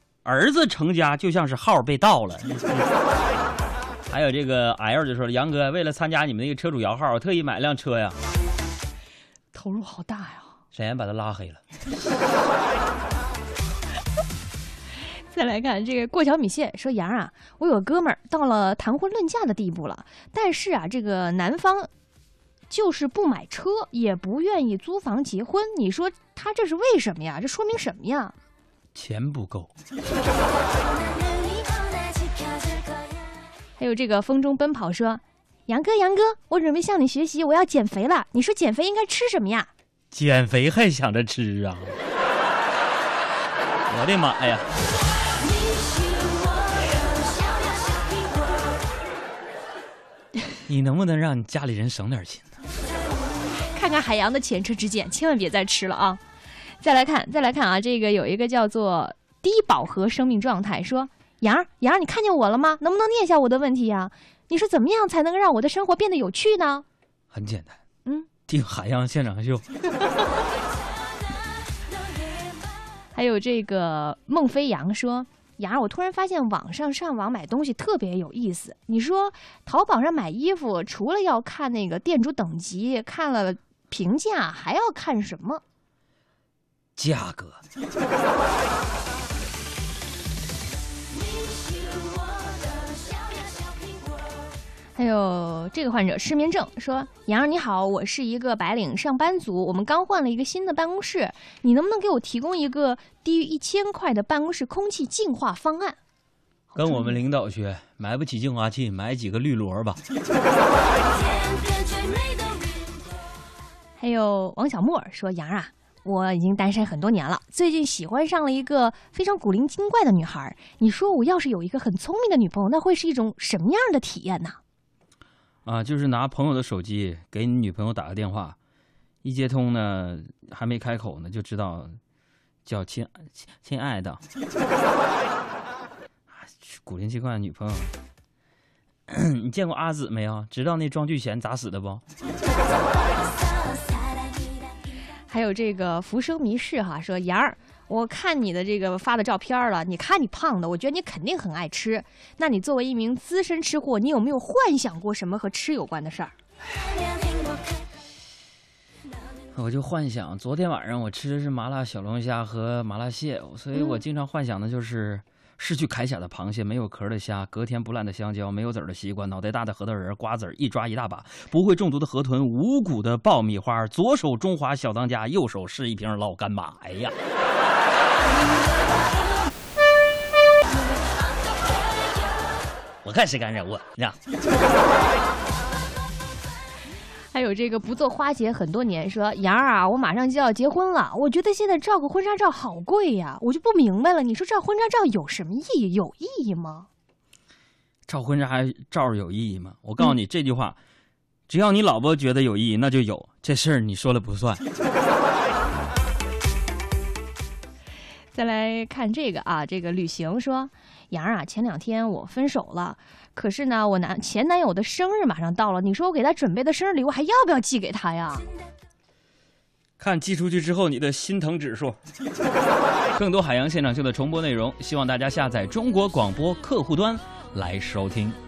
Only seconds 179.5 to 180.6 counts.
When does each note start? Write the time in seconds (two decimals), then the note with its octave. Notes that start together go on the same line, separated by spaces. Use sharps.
179.76 D5
180.32 D5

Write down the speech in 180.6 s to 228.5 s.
我看谁敢惹我呀！还有这个不做花姐很多年，说杨儿啊，我马上就要结婚了，我觉得现在照个婚纱照好贵呀，我就不明白了，你说照婚纱照有什么意义？有意义吗？照婚纱照有意义吗？我告诉你、这句话，只要你老婆觉得有意义，那就有。这事儿你说了不算。再来看这个啊，这个旅行说，杨儿啊，前两天我分手了，可是呢，我男前男友的生日马上到了，你说我给他准备的生日礼物还要不要寄给他呀？看寄出去之后你的心疼指数。更多海洋现场秀的重播内容，希望大家下载中国广播客户端来收听。